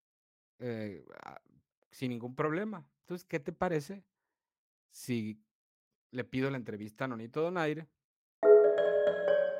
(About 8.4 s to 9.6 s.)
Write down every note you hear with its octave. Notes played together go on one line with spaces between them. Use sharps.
D#4 G#4 B4 E5
D5
D5
D#5
D5
C#5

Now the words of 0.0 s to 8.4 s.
eh, ah, sin ningún problema. Entonces, ¿qué te parece si le pido la entrevista a Nonito Donaire